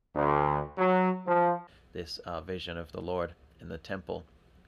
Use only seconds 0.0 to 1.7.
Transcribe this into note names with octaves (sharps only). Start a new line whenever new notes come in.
D2
F#3
F3